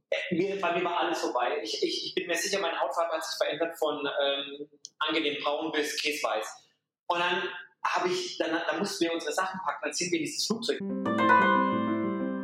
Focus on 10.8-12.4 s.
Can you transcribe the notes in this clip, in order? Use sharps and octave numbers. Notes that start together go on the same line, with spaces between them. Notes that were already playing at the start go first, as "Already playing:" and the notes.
Already playing: G3
C4
A2 D5
E4 C5
B4
G3 C5
C4
A2
E4
G3
C4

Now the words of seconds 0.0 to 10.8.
Äh, mir, bei mir war alles vorbei. Ich, ich, ich bin mir sicher, meine Hautfarbe hat sich verändert von ähm, angenehm braun bis käseweiß. Und dann habe ich, dann, dann mussten wir unsere Sachen packen, dann sind wir in dieses Flugzeug